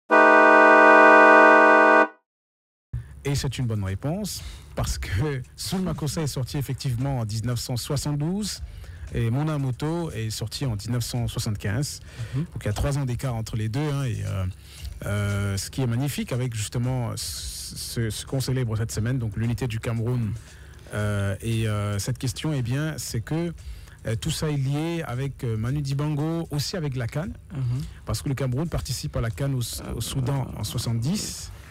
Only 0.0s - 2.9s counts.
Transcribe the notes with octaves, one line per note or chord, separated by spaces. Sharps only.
A3 D#4 G4 B4